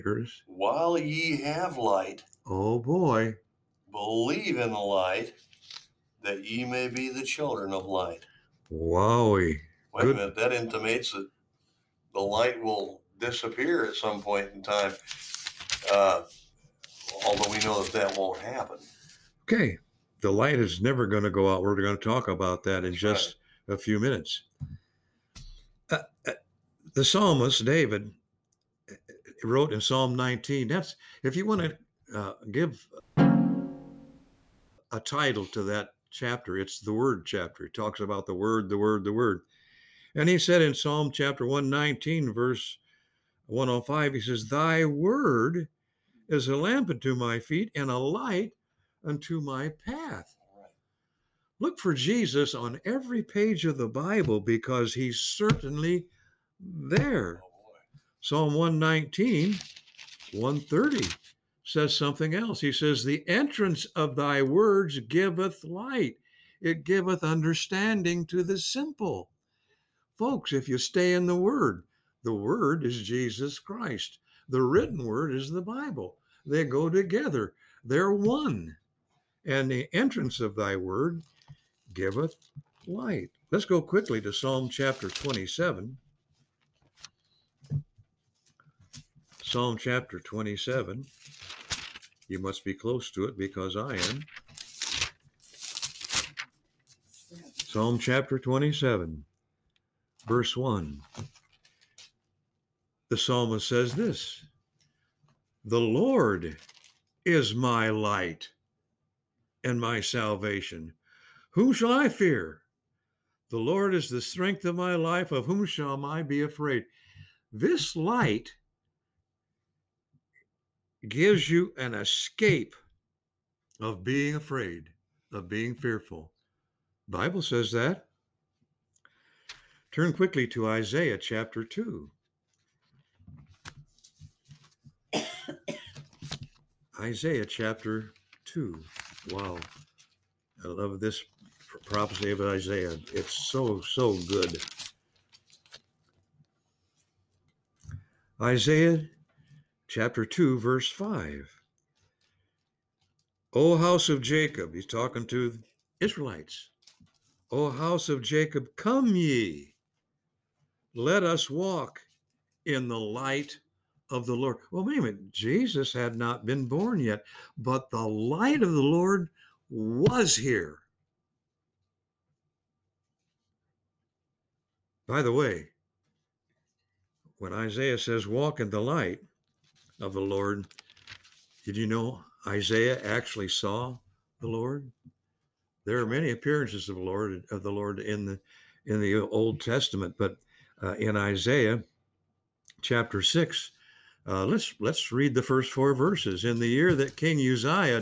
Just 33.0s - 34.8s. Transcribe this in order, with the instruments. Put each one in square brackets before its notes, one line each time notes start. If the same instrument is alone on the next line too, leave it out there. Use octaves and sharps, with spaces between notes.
[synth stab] D3 E3 F#3 A#3 C4 C#4